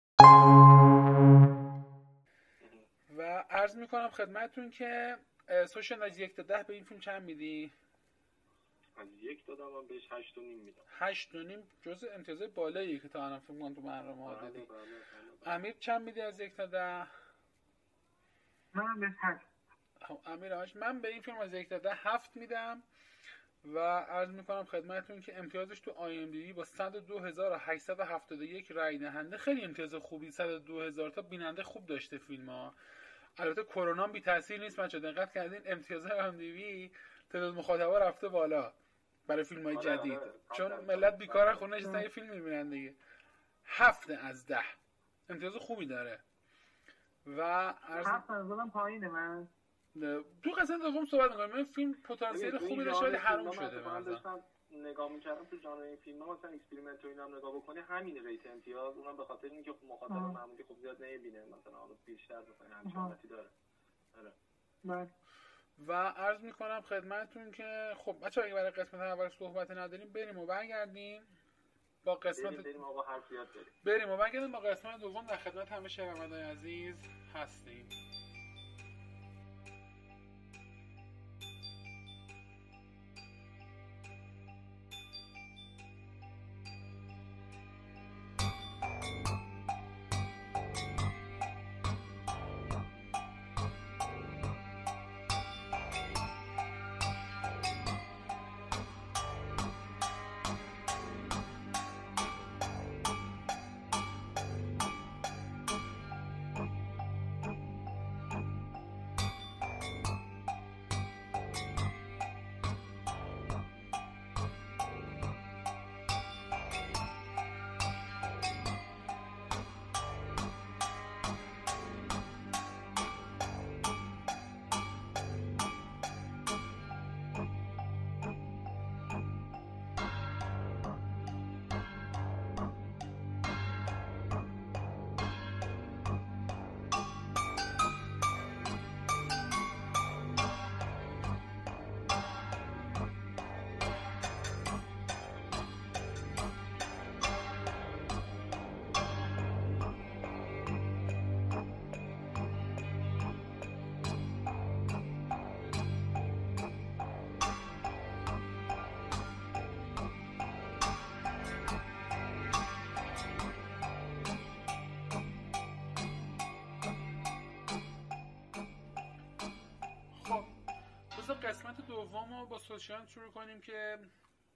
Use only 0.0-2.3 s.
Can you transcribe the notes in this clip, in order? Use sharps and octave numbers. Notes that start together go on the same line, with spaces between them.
C#3 G#5 C6